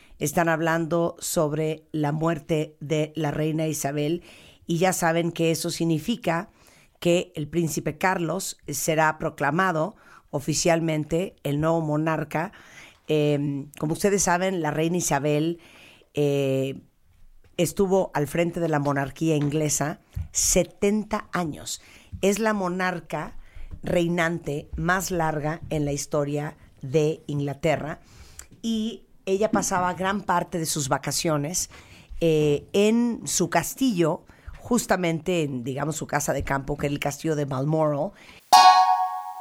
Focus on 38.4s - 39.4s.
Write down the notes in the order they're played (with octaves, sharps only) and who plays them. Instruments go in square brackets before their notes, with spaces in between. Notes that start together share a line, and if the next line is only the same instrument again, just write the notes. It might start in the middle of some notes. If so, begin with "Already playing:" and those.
[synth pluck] F#5 G#5 A#5 C#6